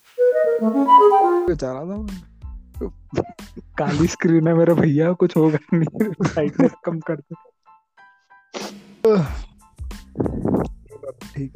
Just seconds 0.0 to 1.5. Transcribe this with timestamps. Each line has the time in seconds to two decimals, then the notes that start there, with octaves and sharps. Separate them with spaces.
0.18 B4
0.34 D#5
0.45 A#4
0.60 A3
0.73 C#4
0.87 B5
0.99 G#4
1.11 G5
1.23 F4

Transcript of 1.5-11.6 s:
बचा रहा था काली स्क्रीन है मेरे भैया कुछ होगा नहीं। ब्राइटनेस कम कर दे। ठीक